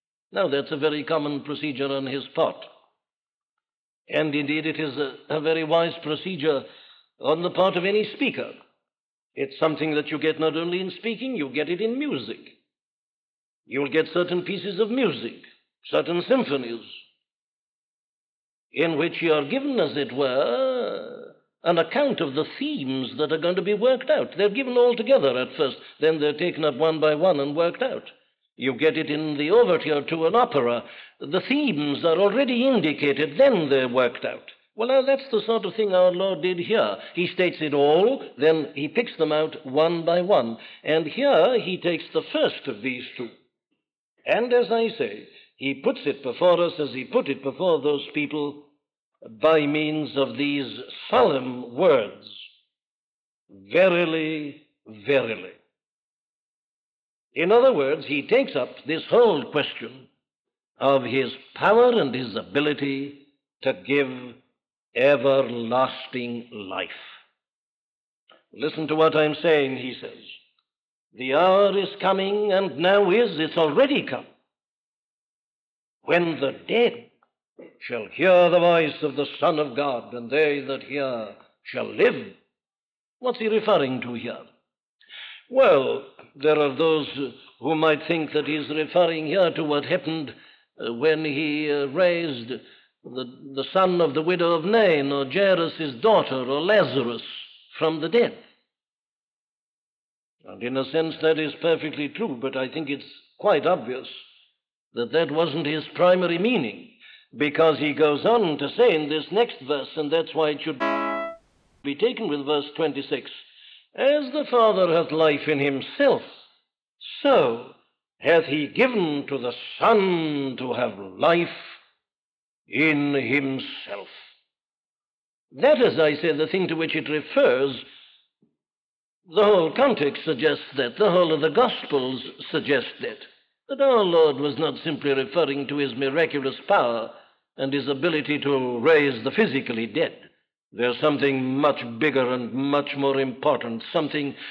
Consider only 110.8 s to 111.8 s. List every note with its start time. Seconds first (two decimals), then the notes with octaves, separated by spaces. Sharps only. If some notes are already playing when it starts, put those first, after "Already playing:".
Already playing: G#3 C#4 E4
110.92 E5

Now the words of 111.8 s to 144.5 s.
be taken with verse 26 As the Father hath life in himself, so hath he given to the Son to have life in himself. That, as I say, the thing to which it refers, the whole context suggests that, the whole of the Gospels suggest that, that our Lord was not simply referring to his miraculous power and his ability to raise the physically dead. There's something much bigger and much more important, something